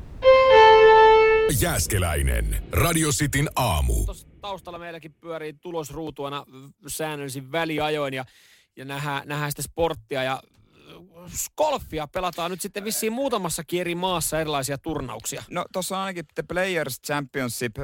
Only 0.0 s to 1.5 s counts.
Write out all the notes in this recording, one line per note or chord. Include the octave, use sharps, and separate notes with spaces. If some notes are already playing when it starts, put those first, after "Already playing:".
C5
A4
A4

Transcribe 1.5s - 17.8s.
Jääskeläinen. Radio Cityn aamu. Tuossa taustalla meilläkin pyörii tulosruutuana säännöllisin väliajoin ja, ja nähdään, nähdään sitä sporttia ja äh, golfia pelataan nyt sitten vissiin muutamassakin eri maassa erilaisia turnauksia. No tuossa on ainakin The Players Championship